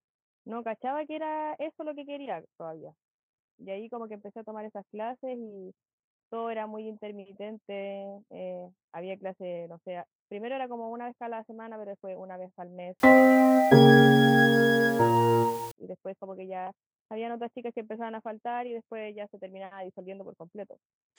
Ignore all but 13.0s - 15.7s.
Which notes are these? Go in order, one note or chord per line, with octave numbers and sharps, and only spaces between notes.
C4 D#5 G5 B6
C#3 A#3 A#4 G#6
A#2 A#5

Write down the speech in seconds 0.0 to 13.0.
no cachaba que era eso lo que quería todavía. Y ahí como que empecé a tomar esas clases y todo era muy intermitente. eh, había clases, no sé, primero era como una vez a la semana, pero después una vez al mes.